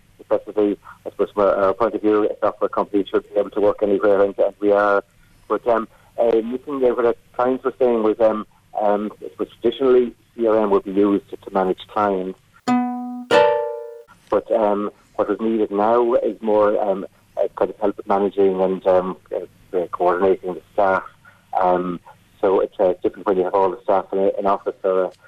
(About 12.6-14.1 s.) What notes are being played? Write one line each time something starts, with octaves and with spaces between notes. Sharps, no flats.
B3
A#4 B4 D5 A5